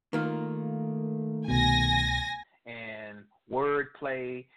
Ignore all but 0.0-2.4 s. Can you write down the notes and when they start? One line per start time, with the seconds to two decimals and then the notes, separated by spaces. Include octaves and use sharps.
0.13 D#3 A3 A#3 F4
1.48 C2 B2 G#5 A#6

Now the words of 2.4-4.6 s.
and wordplay